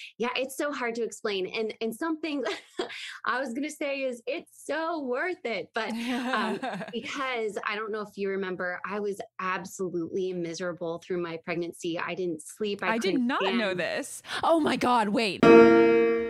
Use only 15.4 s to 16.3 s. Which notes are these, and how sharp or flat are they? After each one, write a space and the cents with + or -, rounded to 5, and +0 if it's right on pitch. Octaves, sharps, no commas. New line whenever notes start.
A#3 -20 E4 +25